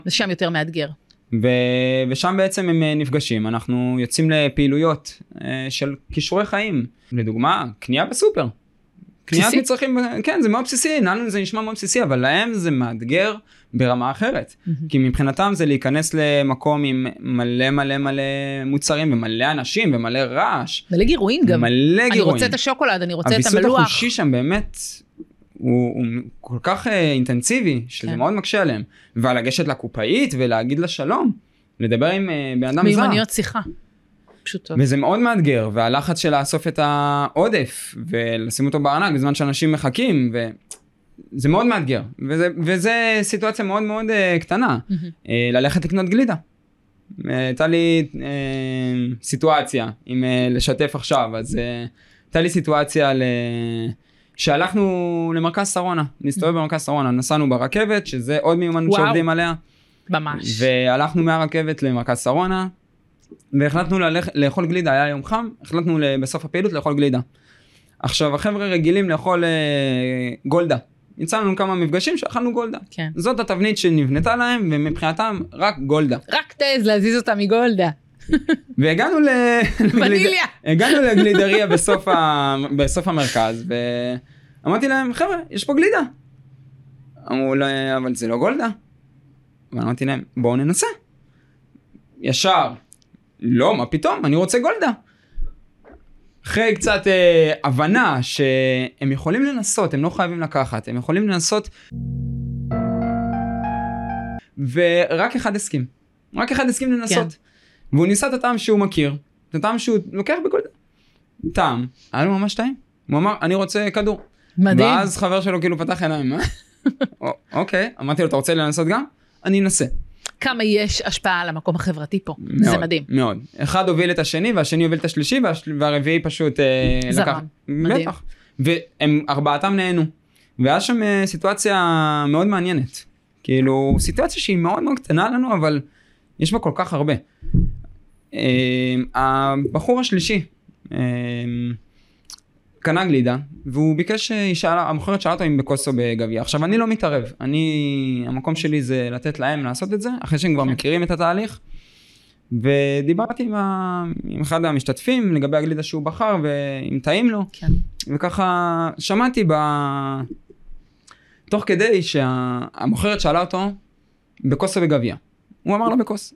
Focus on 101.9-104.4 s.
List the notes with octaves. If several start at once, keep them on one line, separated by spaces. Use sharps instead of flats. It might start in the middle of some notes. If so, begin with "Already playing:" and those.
Already playing: C2 C3 F3 A#3
B1 A#2 F#3 A#3 E5
F5
G5
G#5
G5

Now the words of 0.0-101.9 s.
ושם יותר מאתגר. ו... ושם בעצם הם אה, נפגשים, אנחנו יוצאים לפעילויות אה, של כישורי חיים. לדוגמה, קנייה בסופר. קניית? מצרכים, כן, זה מאוד בסיסי, לנו זה נשמע מאוד בסיסי, אבל להם זה מאתגר ברמה אחרת. כי מבחינתם זה להיכנס למקום עם מלא מלא מלא מוצרים ומלא אנשים ומלא רעש. מלא גירויים גם. מלא אני גירויים. רוצה את השוקולד, אני רוצה את הוויסות המלוח. החושי שם באמת הוא, הוא כל כך אה, אינטנסיבי שזה כן. מאוד מקשה עליהם. ועל לגשת לקופאית ולהגיד לה שלום, לדבר עם אה, בן אדם זר. מיומנויות שיחה. פשוטות. וזה מאוד מאתגר, והלחץ של לאסוף את העודף ולשים אותו בארנק בזמן שאנשים מחכים, וזה מאוד מאתגר, וזה, וזה סיטואציה מאוד מאוד uh, קטנה, מהמם. uh, ללכת לקנות גלידה. אה, הייתה לי uh, סיטואציה, אם uh, לשתף עכשיו, אז uh, הייתה לי סיטואציה ל... שהלכנו למרכז שרונה, נסתובב במרכז שרונה, נסענו ברכבת, שזה עוד מיומנות. שעובדים עליה. ממש. והלכנו מהרכבת למרכז שרונה, והחלטנו ללכת, לאכול גלידה, היה יום חם, החלטנו בסוף הפעילות לאכול גלידה. עכשיו החבר'ה רגילים לאכול אה, גולדה. יצא לנו כמה מפגשים שאכלנו גולדה. כן. זאת התבנית שנבנתה להם, ומבחינתם רק גולדה. רק תעז להזיז אותה מגולדה. והגענו ל... וניליה. הגענו לגלידריה בסוף, ה... בסוף המרכז, ואמרתי להם, חבר'ה, יש פה גלידה. אמרו לי, אבל זה לא גולדה. ואמרתי להם, בואו ננסה. ישר, לא, מה פתאום, אני רוצה גולדה. אחרי קצת אה, הבנה שהם יכולים לנסות, הם לא חייבים לקחת, הם יכולים לנסות,